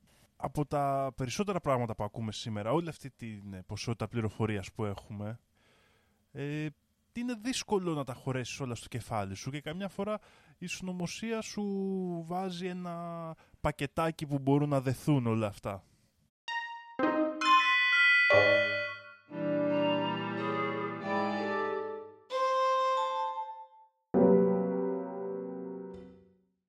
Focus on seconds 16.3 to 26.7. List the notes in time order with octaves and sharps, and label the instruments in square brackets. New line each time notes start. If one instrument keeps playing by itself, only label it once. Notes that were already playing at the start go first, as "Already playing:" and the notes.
[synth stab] A#5
C4 D#4
[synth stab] C6 A6 [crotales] E6 F#6 D#7
[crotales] B6
F6 B6 D#7
[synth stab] G#2 G#3 D5 [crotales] C#6 B6
[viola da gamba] A#2 E3 G3 [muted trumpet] D4
[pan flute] A#5
[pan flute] G#4 [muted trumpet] C#5
[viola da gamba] G#2 G#3 D5 [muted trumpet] E4 [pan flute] G5
[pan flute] G4 [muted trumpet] A4
[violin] C5
[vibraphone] A5
[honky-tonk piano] C3 F#3 G3 A#3 G4 B4